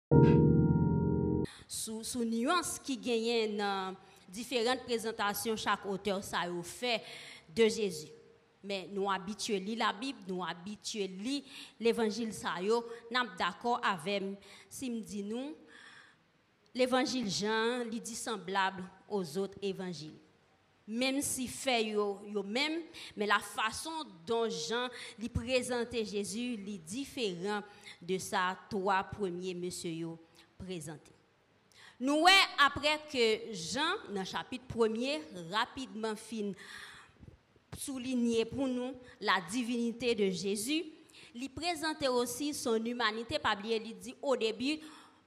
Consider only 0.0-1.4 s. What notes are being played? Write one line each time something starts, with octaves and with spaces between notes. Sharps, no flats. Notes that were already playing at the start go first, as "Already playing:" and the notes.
F1 D#2 C#3 F3 A#4